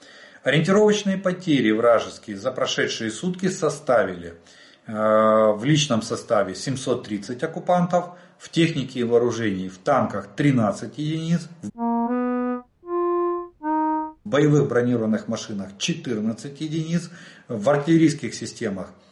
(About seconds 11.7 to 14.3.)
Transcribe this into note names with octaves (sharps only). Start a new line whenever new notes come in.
A#3
B3
F4
D#4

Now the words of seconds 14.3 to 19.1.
боевых бронированных машинах 14 единиц, в артиллерийских системах